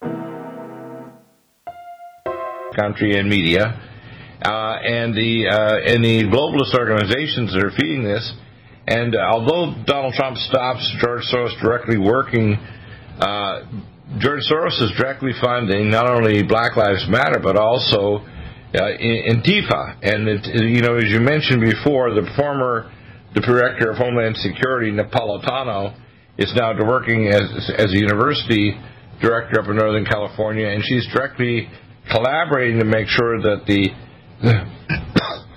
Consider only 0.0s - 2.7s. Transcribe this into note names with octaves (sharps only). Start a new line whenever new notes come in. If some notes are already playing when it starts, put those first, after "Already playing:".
C3 E3 G#3 A#3 B3
F5
F4 F#4 C5 D#5 E5 C6